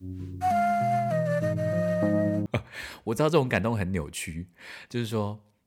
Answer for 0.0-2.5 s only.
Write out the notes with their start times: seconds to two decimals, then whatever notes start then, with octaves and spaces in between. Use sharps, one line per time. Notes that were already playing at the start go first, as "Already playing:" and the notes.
Already playing: F#2
0.20 G1
0.42 F#5
0.51 G#3 F5
0.81 B2
1.11 E3 D#5
1.27 D5
1.41 G#2 D#5
1.57 D#5
1.72 F3
2.02 G#2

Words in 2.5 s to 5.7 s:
我知道这种感动很扭曲，就是说